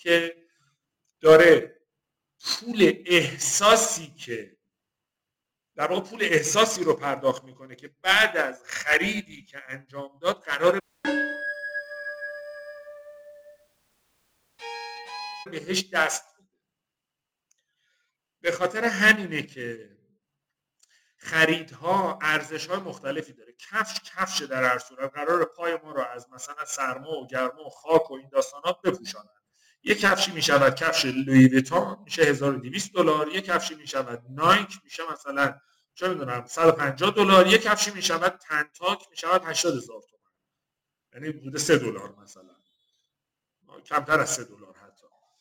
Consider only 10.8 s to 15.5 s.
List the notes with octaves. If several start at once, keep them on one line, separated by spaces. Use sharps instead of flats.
D4 D#4 C#5 D5 G#6
A#4 G#5
G#5 B5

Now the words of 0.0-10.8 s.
که داره پول احساسی که در واقع پول احساسی رو پرداخت می‌کنه که بعد از خریدی که انجام داد قرار